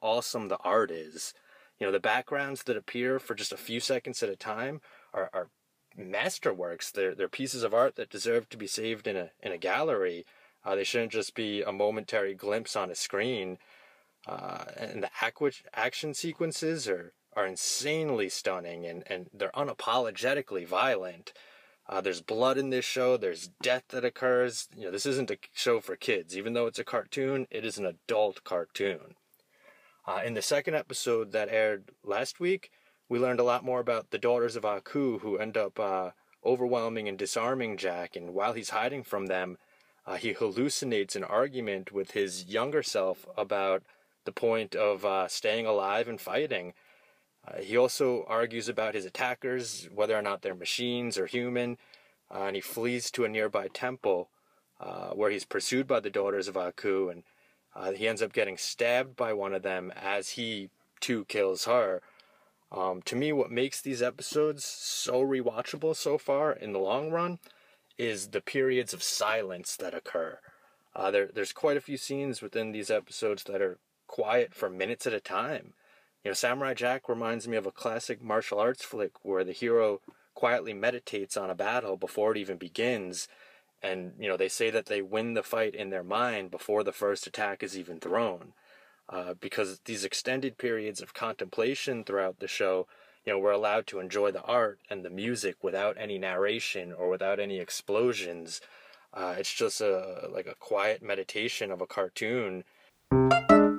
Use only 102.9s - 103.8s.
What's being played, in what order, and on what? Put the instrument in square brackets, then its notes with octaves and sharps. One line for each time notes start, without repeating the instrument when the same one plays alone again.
[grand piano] C3
[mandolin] F5
[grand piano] G#3 D4 [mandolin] E5